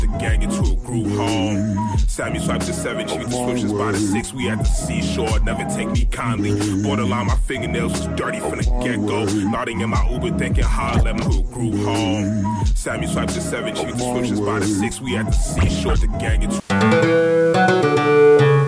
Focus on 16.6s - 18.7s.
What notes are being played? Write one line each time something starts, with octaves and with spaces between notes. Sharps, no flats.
G2
A2
E3
E3
F#3
F#3
D3
D3
C#3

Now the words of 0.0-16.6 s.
the gang into a group home. Sammy swipes the seven, the switches by the six. We at the seashore, never take me kindly. Borderline, my fingernails was dirty from the get go. Nodding in my Uber, thinking hard, let my group home. Sammy swipes the seven, the switches by the six. We at the seashore, the gang into